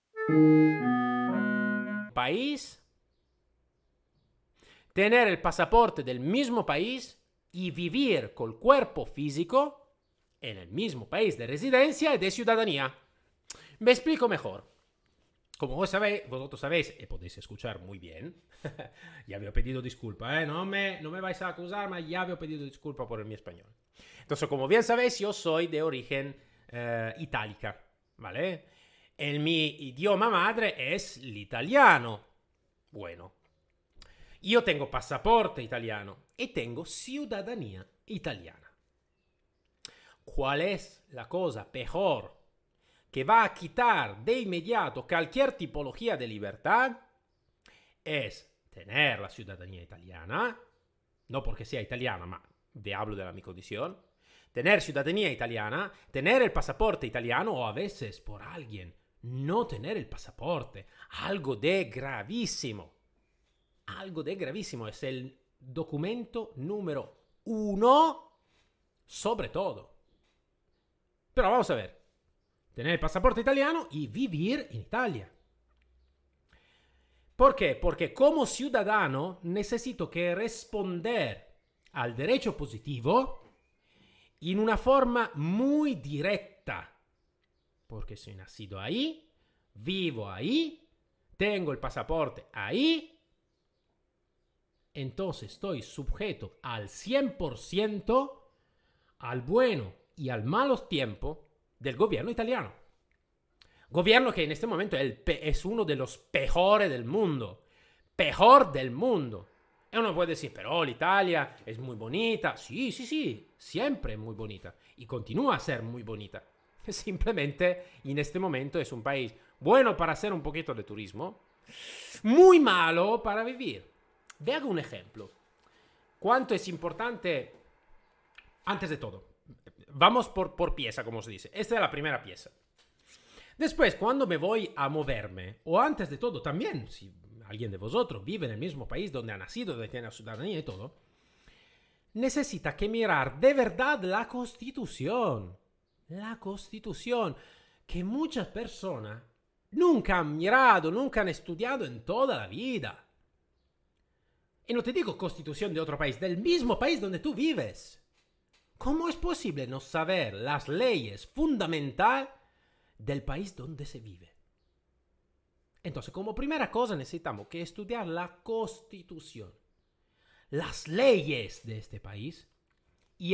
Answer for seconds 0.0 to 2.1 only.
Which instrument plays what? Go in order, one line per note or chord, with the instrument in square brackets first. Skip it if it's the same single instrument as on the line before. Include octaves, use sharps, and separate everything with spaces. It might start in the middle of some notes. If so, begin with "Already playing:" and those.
[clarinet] A4
[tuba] D#3 [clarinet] G#4
[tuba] B2 [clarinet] B3
[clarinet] F#3
G#3
G#3